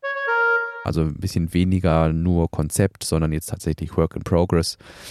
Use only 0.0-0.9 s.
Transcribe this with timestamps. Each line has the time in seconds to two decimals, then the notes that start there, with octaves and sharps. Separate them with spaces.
0.03 C#5
0.15 C#5
0.27 A#4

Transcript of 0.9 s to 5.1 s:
Also ein bisschen weniger nur Konzept, sondern jetzt tatsächlich Work in Progress.